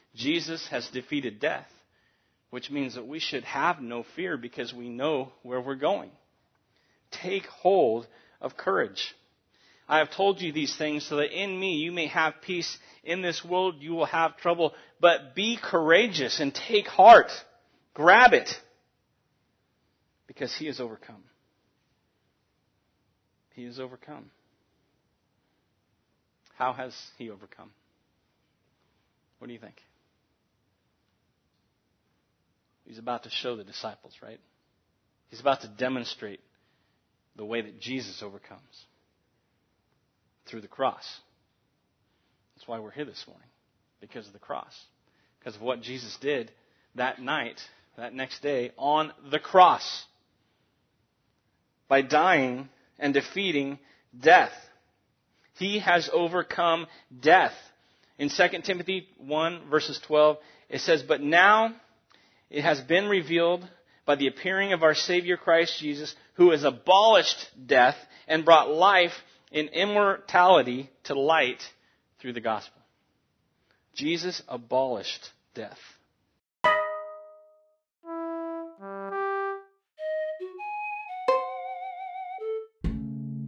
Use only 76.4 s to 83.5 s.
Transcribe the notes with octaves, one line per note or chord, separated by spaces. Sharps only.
D#5 B5
E4
G3
G4
D#5
F#4
G#5
F#5
C5
A4
C#3 A3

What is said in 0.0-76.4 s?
Jesus has defeated death, which means that we should have no fear because we know where we're going. Take hold of courage. I have told you these things so that in me you may have peace. In this world you will have trouble, but be courageous and take heart. Grab it because he has overcome. He has overcome. How has he overcome? What do you think? He's about to show the disciples, right? He's about to demonstrate the way that Jesus overcomes through the cross. That's why we're here this morning, because of the cross, because of what Jesus did that night, that next day on the cross. By dying and defeating death. He has overcome death. In 2 Timothy 1 verses 12, it says, But now it has been revealed by the appearing of our Savior Christ Jesus, who has abolished death and brought life in immortality to light through the gospel. Jesus abolished death.